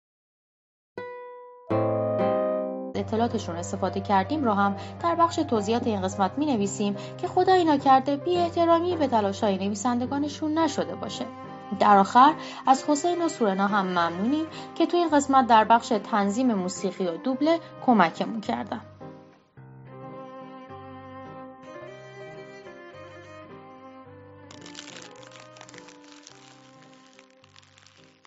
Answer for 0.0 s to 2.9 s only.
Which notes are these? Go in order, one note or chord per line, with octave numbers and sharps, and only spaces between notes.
B4
A2 C4 D#5
G3 C4